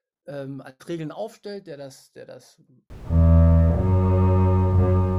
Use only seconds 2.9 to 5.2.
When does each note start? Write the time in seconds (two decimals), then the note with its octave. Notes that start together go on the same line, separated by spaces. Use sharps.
3.07 E2
3.74 F#2
4.75 F#2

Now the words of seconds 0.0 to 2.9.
ähm, als Regeln aufstellt, der das, der das,